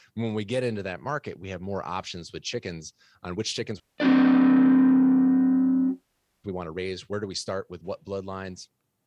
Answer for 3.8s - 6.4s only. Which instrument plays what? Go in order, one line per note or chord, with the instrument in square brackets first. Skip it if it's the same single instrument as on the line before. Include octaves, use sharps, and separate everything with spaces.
[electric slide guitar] F#3 C4 D4 D5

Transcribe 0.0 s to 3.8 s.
When we get into that market, we have more options with chickens on which chickens